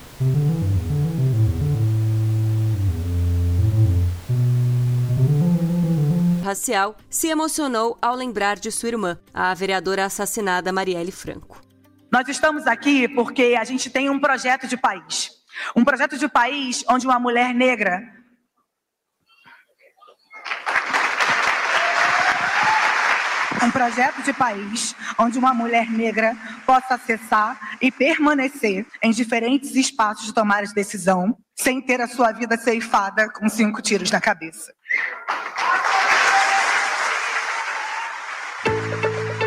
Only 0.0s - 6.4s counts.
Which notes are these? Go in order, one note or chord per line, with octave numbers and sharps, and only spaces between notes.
C3
D3
E3
G2
E2
D3
E3
C3
A2
E2
D3
A2
G2
E2
F2
A2
A2
F2
B2
B2
C3
D3
F3
E3
F3
E3
D3
F3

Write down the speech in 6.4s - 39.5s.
Racial, se emocionou ao lembrar de sua irmã, a vereadora assassinada Marielle Franco. Nós estamos aqui porque a gente tem um projeto de país. Um projeto de país onde uma mulher negra um projeto de país onde uma mulher negra possa acessar e permanecer em diferentes espaços de tomar de decisão, sem ter a sua vida ceifada com cinco tiros na cabeça.